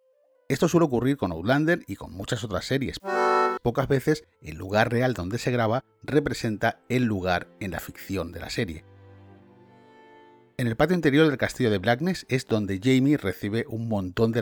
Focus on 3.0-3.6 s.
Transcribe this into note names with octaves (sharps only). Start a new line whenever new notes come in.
G3 B3 F#4 A4